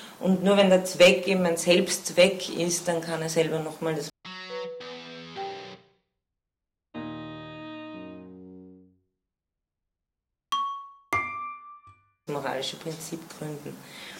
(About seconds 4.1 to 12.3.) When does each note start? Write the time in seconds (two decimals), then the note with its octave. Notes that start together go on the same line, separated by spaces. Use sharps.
4.26 F#3
4.50 B4
4.81 E2
5.36 B1 F#2 G4 G5
6.95 D#2 A#2 D#4
7.94 F#2
10.52 C#6
11.13 D6 C7 D7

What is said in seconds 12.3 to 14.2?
moralische Prinzip gründen.